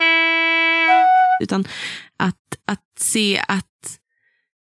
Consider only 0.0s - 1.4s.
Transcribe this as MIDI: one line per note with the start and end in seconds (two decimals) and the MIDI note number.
0.01 1.02 64
0.87 1.34 78